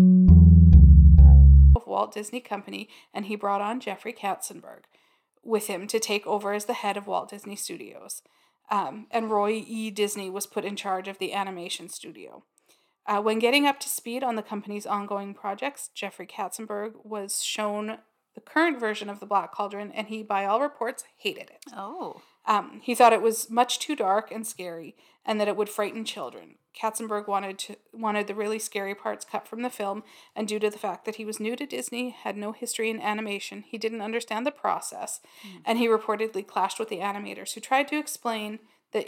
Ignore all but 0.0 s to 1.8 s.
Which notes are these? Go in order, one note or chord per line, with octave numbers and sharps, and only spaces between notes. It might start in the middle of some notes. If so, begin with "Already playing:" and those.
Already playing: F#3
E2
C#2
C#2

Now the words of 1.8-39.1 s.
of Walt Disney Company, and he brought on Jeffrey Katzenberg with him to take over as the head of Walt Disney Studios. Um, and Roy E. Disney was put in charge of the animation studio. Uh, when getting up to speed on the company's ongoing projects, Jeffrey Katzenberg was shown the current version of The Black Cauldron, and he, by all reports, hated it. Oh. Um, he thought it was much too dark and scary, and that it would frighten children. Katzenberg wanted to wanted the really scary parts cut from the film, and due to the fact that he was new to Disney, had no history in animation, he didn't understand the process, hmm. and he reportedly clashed with the animators who tried to explain that